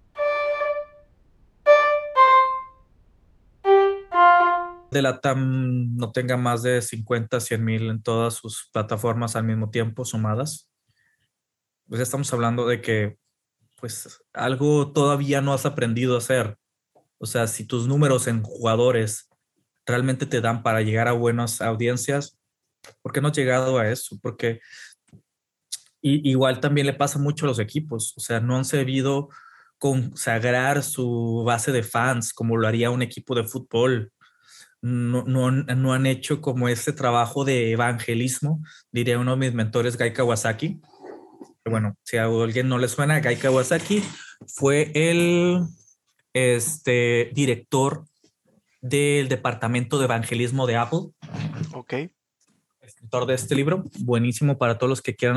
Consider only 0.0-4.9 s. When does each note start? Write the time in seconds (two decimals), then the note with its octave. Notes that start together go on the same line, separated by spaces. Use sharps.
0.18 D5
1.67 D5
2.16 C5
3.65 G4
4.14 F4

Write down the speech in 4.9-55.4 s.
de la TAM no tenga más de 50, 100 mil en todas sus plataformas al mismo tiempo sumadas. Pues estamos hablando de que pues algo todavía no has aprendido a hacer. O sea, si tus números en jugadores realmente te dan para llegar a buenas audiencias, ¿por qué no has llegado a eso? Porque igual también le pasa mucho a los equipos, o sea, no han sabido consagrar su base de fans como lo haría un equipo de fútbol. No, no, no han hecho como ese trabajo de evangelismo, diría uno de mis mentores, Gai Kawasaki. Bueno, si a alguien no le suena, Gai Kawasaki fue el este, director del departamento de evangelismo de Apple. Ok escritor de este libro, buenísimo para todos los que quieran